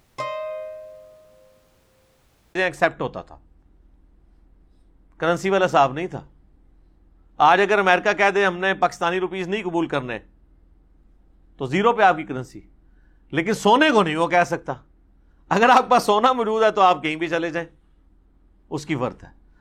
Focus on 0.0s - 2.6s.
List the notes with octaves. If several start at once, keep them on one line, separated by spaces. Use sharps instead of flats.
C5 D#5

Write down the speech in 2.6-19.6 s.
جائیں ایکسپٹ ہوتا تھا۔ کرنسی والا صاحب نہیں تھا۔ آج اگر امریکہ کہہ دے ہم نے پاکستانی روپیز نہیں قبول کرنے، تو زیرو پہ آپ کی کرنسی۔ لیکن سونے کو نہیں وہ کہہ سکتا۔ اگر آپ پاس سونا موجود ہے تو آپ کہیں بھی چلے جائیں۔ اس کی ورت ہے۔